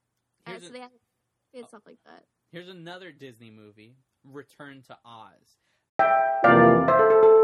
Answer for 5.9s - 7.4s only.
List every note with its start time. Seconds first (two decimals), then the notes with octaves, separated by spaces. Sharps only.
5.99 E5 G5
6.44 F2 C3 E3 A#3 F4 D5 F5
6.88 C5 E5
6.99 A4
7.10 A4
7.23 A4